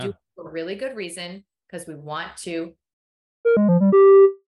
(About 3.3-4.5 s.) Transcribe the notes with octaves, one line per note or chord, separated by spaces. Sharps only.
A#4
G#3
F3
G3
G4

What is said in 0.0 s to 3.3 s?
do it for a really good reason because we want to